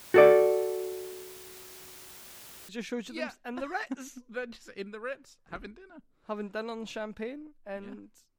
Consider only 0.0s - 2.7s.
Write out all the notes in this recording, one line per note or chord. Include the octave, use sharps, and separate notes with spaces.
F#4 A4 D5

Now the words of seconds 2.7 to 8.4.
just shows you Yeah. them in the Ritz They're just in the Ritz having dinner. having dinner and champagne, and